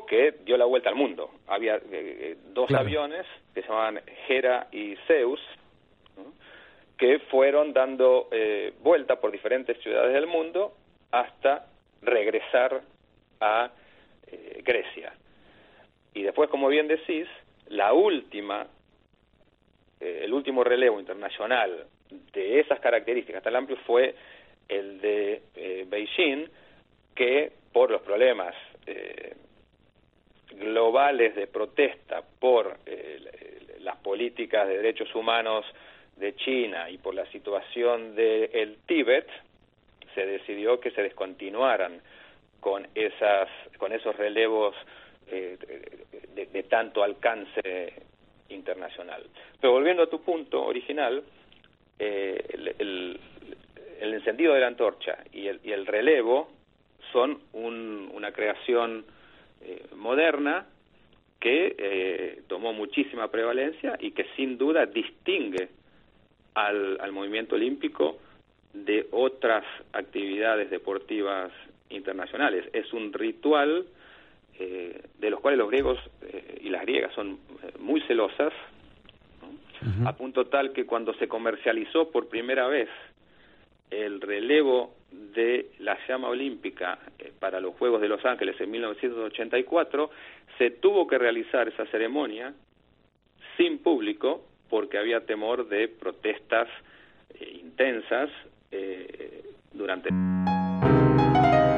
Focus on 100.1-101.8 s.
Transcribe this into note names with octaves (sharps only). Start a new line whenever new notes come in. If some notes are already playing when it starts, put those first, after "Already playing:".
Already playing: F#2
G#5
C#2 C3 D#3
G#5
F#5
F5
D#5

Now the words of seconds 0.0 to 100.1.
que dio la vuelta al mundo. Había eh, eh, dos aviones que se llamaban Hera y Zeus, que fueron dando eh, vuelta por diferentes ciudades del mundo hasta regresar a Grecia. Y después, como bien decís, la última, el último relevo internacional de esas características tan amplio fue el de Beijing, que por los problemas eh, globales de protesta por eh, las políticas de derechos humanos de China y por la situación del el Tíbet, se decidió que se descontinuaran con esas con esos relevos eh, de, tanto alcance internacional. Pero volviendo a tu punto original, el, el encendido de la antorcha y el, y el relevo son una creación eh, moderna que eh, tomó muchísima prevalencia y que sin duda distingue al, al movimiento olímpico de otras actividades deportivas internacionales. Es un ritual eh, de los cuales los griegos eh, y las griegas son eh, muy celosas, a punto tal que cuando se comercializó por primera vez el relevo de la llama olímpica para los Juegos de Los Ángeles en 1984, se tuvo que realizar esa ceremonia sin público porque había temor de protestas intensas durante